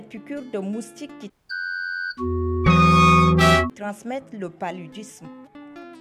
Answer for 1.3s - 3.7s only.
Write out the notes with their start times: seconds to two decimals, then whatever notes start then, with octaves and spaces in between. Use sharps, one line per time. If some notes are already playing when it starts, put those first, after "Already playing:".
1.50 F#6 G6
2.19 E2 F#4
2.66 E3 F#3 C#6 D#6
3.39 C#4 G4 E5